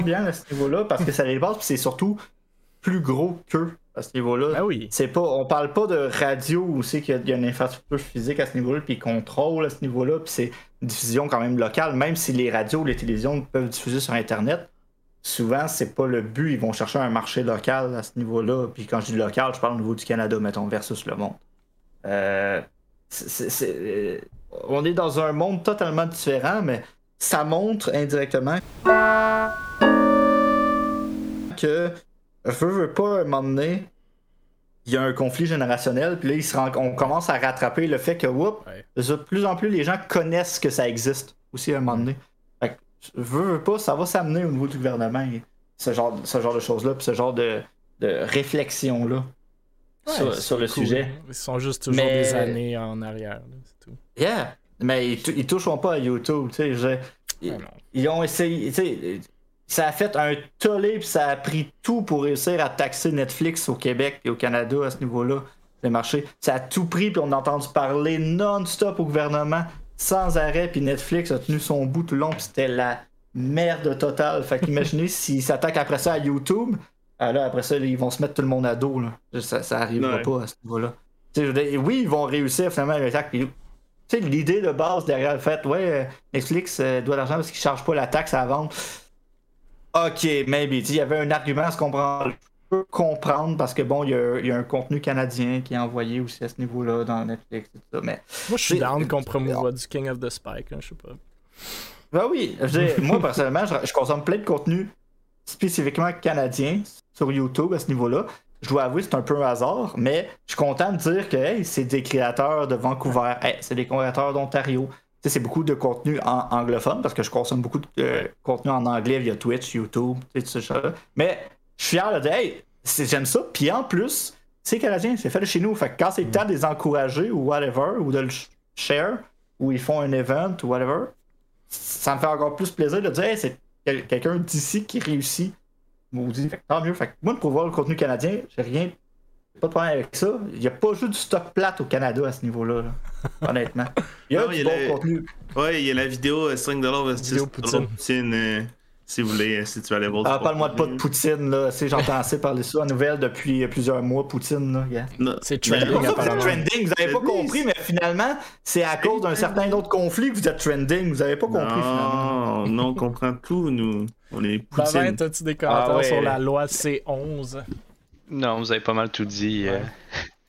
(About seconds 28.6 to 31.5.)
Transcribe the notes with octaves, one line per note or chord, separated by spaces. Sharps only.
A3 F#4 E5 C#6 F#6
A3 C4 D#4 C#5 D5 A#5